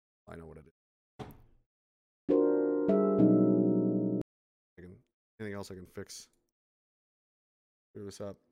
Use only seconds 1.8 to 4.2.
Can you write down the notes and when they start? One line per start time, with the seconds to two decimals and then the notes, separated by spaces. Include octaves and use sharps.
2.29 D4 F4 F#4 A#4 C5
2.88 G3 G#4 E5
3.18 B2 F#3 C#4 D#4